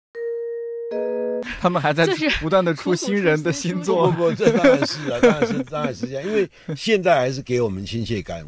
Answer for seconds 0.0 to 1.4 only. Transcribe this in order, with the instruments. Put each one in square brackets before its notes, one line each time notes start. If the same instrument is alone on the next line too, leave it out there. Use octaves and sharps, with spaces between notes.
[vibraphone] A#4
A#3 G#4 B4 D#5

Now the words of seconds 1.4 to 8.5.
他们还在不断的出新人。的新作。不不，这当然是啊，当然是当然是这样，因为现在还是给我们亲切感。